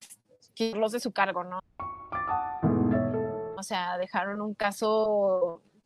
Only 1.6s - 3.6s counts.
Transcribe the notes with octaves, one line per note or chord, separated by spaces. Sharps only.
C#6
D6 A6
F#5 A5 D#6
E2 G#2 B2 A3
C#5 E5 A6
A4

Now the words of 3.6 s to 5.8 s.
O sea, dejaron un caso